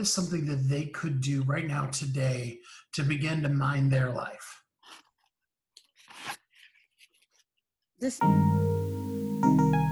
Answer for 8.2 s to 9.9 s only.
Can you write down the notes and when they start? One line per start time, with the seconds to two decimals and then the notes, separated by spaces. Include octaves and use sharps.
8.21 G2 D#3 G#3 C4 A#4
9.43 C2 C3 D#3 A#4
9.59 A#4
9.73 G#5